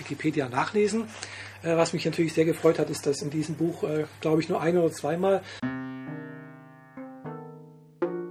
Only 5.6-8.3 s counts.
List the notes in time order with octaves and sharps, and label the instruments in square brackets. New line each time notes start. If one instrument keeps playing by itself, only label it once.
[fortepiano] C3
[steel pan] D#3 D4
C4
D#3 B3 A4
[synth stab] F3 [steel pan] D4 F#4 A#4